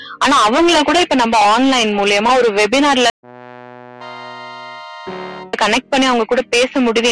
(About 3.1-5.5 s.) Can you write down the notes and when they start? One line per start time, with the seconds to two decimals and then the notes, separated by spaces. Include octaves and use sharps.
3.25 B2
4.01 D#5 F5 A#5 C6
5.07 D2 F#3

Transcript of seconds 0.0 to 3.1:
ஆனா அவங்கள கூட இப்ப நம்ம ஆன்லைன் மூலியமா ஒரு வெபினார்ல